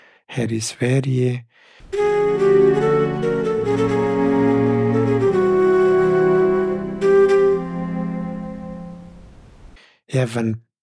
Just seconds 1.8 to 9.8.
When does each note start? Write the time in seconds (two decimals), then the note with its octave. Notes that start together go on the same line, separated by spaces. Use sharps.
1.93 G4
1.96 D3 F3 A3 C#4 F#4 G#4
2.39 G4
2.74 G#4
2.81 A4
3.22 A#4
3.44 A4
3.65 A#2 F#3 A#3 C#4 G#4
3.78 A4
3.89 G#4
4.93 A4
5.06 G#4
5.20 G4
5.32 C3 E3 G3 C4 E4 F#4
7.01 F3 G#3 C4 G4
7.29 G4